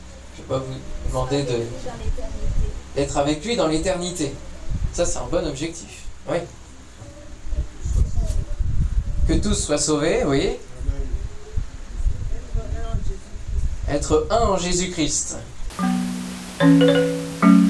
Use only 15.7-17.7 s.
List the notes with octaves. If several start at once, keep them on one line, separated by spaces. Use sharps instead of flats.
F#3 B3
E3 C#4 C#5
B4
C#5
B4
F#3 A3 C#4